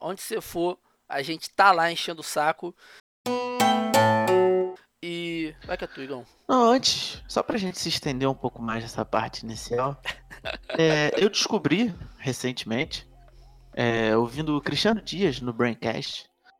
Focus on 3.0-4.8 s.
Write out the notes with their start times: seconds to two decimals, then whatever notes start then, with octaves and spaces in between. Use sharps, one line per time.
3.26 B3
3.60 A3 G5
3.94 A2 A5
4.28 F#3